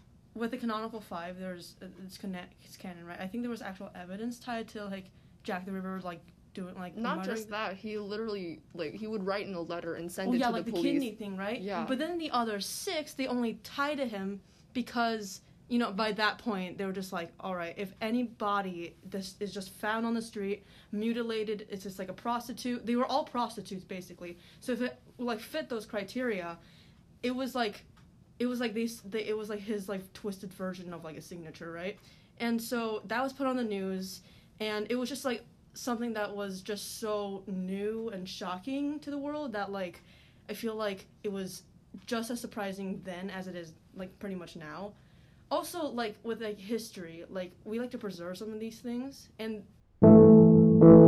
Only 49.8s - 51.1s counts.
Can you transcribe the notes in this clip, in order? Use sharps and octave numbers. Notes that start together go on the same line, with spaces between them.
G2 E3 A3
E3 A3